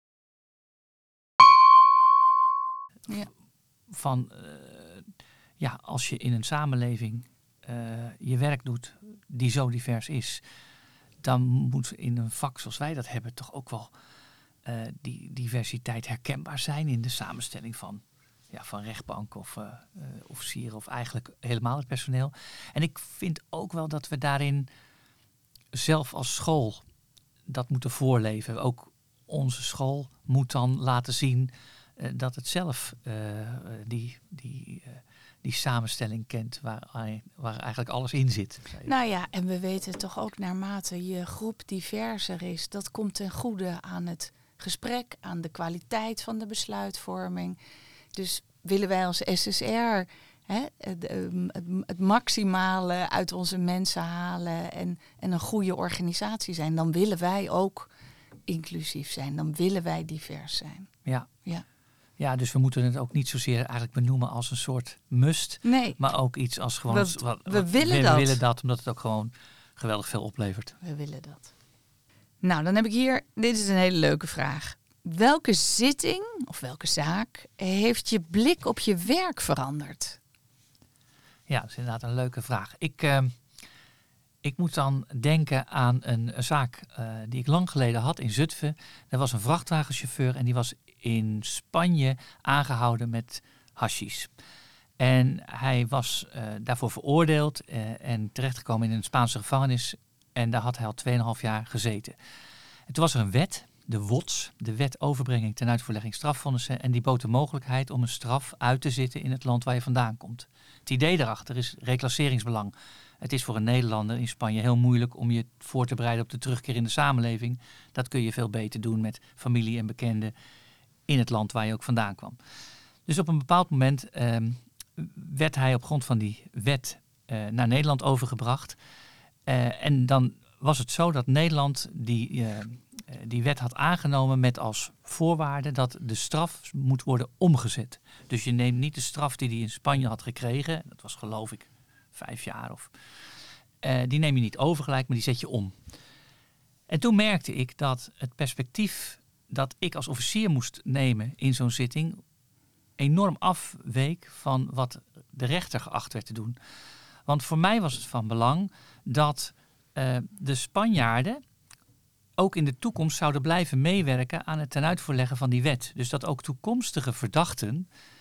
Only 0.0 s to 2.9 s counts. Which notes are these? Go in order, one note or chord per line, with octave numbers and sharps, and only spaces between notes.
C6 C#6